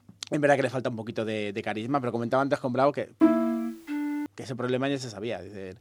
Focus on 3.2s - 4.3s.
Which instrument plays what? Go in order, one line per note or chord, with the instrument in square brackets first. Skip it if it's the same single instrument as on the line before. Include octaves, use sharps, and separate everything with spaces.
[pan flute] A#3 [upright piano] E4
[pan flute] D4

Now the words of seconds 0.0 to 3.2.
Es verdad que le falta un poquito de, carisma, pero comentaba antes con Bravo que,